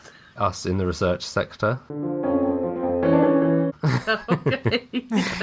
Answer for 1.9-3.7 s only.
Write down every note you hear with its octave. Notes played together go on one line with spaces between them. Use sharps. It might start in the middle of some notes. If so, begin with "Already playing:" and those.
Already playing: D3
F3
F2 C#4
F2
C4
F3
C4
F2
E3 C#4
D4
E3 C#4
E3